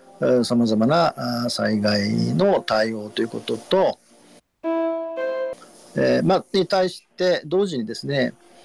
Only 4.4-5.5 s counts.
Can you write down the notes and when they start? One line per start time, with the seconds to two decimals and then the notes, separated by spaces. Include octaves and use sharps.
4.64 E4
5.18 C5